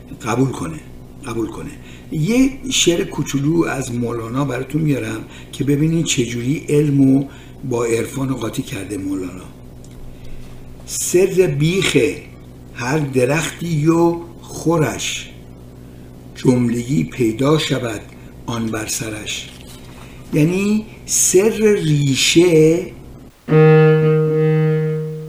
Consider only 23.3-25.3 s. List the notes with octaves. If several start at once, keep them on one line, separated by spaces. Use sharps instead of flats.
D#3
D#3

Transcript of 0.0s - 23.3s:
قبول کنه قبول کنه. یه شعر کوچولو از مولانا براتون میارم که ببینید چجوری علم و با عرفان قاطی کرده مولانا. سر بیخ هر درختی و خورش جملگی پیدا شود آن بر سرش. یعنی سر ریشه